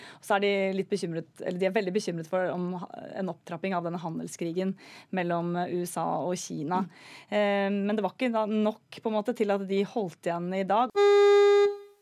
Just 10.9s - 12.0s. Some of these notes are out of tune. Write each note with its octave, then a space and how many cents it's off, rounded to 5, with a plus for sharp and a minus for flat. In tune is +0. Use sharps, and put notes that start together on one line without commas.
G#4 -40